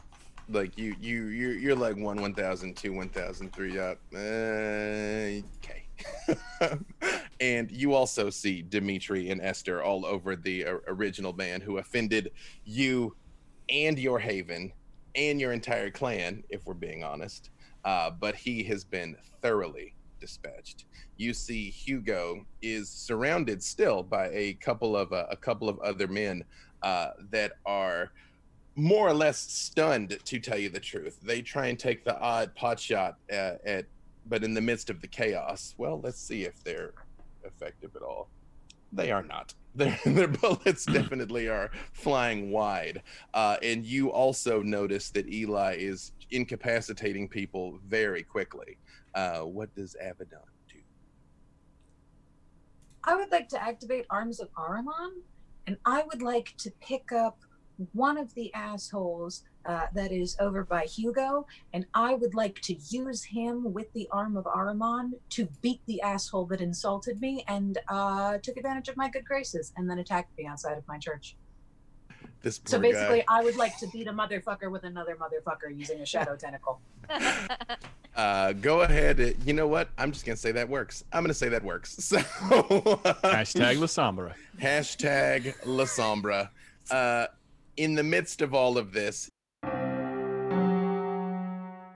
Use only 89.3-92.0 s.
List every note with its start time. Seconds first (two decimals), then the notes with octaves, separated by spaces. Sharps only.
89.63 C2 C4
90.02 G4
90.51 F#3